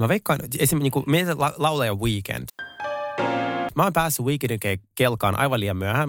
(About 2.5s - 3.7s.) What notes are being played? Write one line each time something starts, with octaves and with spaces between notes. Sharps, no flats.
G6
D5 G#5
A#2 F3 C4 C#4 F4 A#4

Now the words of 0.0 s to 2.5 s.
Mä veikkaan, esimerkiksi niin kuin mietin la- laulaja Weekend.